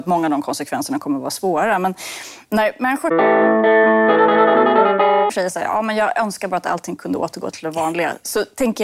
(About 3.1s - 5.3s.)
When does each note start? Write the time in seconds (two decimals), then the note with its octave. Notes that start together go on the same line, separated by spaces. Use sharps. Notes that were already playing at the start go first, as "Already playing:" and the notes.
Already playing: E3
3.18 A3 G4
3.41 A2
3.64 A3
3.86 A2
4.08 E3 G#4
4.19 A4
4.28 A3 G#4
4.38 A4
4.47 G#4
4.54 B2 A4
4.66 G#4
4.76 G3 A4
4.85 G#4
4.99 G3 G#4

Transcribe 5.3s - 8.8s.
säger så här, ja, men jag önskar bara att allting kunde återgå till det vanliga, så tänker